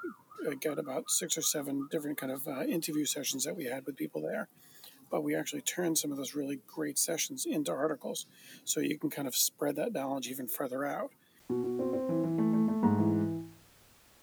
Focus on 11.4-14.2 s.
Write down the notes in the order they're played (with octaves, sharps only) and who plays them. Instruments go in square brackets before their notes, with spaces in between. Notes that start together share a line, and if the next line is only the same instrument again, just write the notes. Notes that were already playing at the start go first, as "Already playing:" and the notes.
[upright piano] B2
B2
C4
C4
E3
E3
A3
A3
A3
G#2
E3